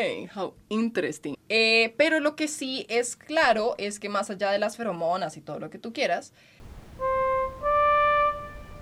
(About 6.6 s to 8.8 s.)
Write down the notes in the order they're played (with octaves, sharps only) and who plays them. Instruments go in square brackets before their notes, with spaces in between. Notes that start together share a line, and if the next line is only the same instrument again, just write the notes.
[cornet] C5
D5